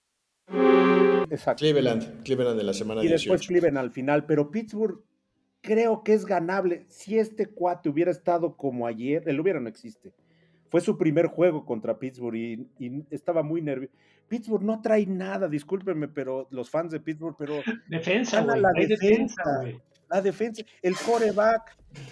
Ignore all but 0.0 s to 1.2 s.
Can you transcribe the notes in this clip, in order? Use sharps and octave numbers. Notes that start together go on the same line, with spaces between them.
F#3 C4 G4 G#4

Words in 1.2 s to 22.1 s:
Exacto. Cleveland, Cleveland de la semana Y después Cleveland al final, pero Pittsburgh creo que es ganable. Si este cuate hubiera estado como ayer, el hubiera no existe. Fue su primer juego contra Pittsburgh y, estaba muy nervioso. Pittsburgh no trae nada, discúlpenme, pero los fans de Pittsburgh, pero. Defensa, güey. La defensa, güey la defensa, el coreback,